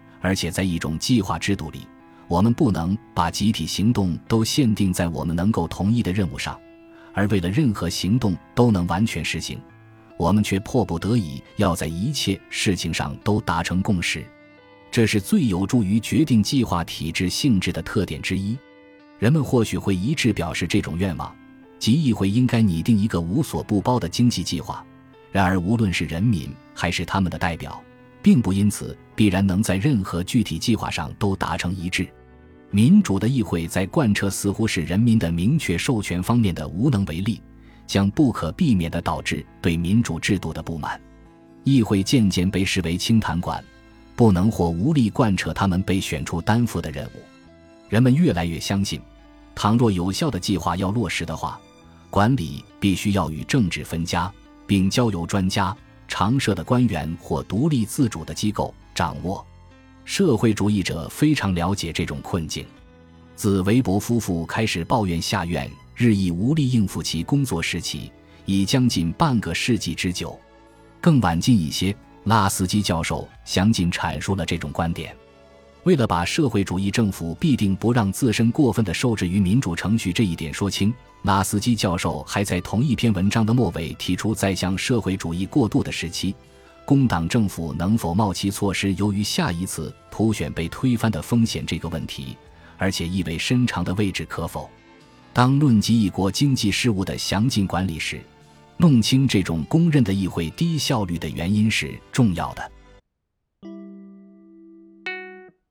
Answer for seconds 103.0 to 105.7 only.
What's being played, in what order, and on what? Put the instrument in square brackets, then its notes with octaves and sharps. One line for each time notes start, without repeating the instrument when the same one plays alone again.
[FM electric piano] G3 E4
[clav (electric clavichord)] F#4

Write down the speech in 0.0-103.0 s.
而且在一种计划制度里，我们不能把集体行动都限定在我们能够同意的任务上，而为了任何行动都能完全实行，我们却迫不得已要在一切事情上都达成共识。这是最有助于决定计划体制性质的特点之一。人们或许会一致表示这种愿望，即议会应该拟定一个无所不包的经济计划。然而，无论是人民还是他们的代表，并不因此必然能在任何具体计划上都达成一致。民主的议会在贯彻似乎是人民的明确授权方面的无能为力，将不可避免地导致对民主制度的不满。议会渐渐被视为清谈馆。不能或无力贯彻他们被选出担负的任务，人们越来越相信，倘若有效的计划要落实的话，管理必须要与政治分家，并交由专家、常设的官员或独立自主的机构掌握。社会主义者非常了解这种困境。自韦伯夫妇开始抱怨下院日益无力应付其工作时期，已将近半个世纪之久。更晚近一些。拉斯基教授详尽阐述了这种观点。为了把社会主义政府必定不让自身过分的受制于民主程序这一点说清，拉斯基教授还在同一篇文章的末尾提出，在向社会主义过渡的时期，工党政府能否冒其措施，由于下一次普选被推翻的风险这个问题，而且意味深长的位置可否。当论及一国经济事务的详尽管理时。弄清这种公认的议会低效率的原因是重要的。